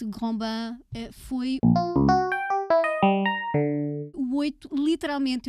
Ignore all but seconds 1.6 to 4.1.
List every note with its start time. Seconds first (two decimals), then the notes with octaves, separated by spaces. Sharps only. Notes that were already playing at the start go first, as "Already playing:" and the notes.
1.63 A#1
1.76 F4
1.96 C#2
2.09 F#4
2.32 G5
2.50 G4
2.70 E4
2.84 D#5
3.03 G3
3.26 A#5
3.54 D3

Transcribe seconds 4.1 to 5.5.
o 8, literalmente,